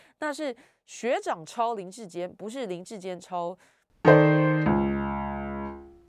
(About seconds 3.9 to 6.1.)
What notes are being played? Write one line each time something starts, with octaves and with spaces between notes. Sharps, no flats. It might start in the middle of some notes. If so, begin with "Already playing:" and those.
D#3 A4 C5 D5
C#2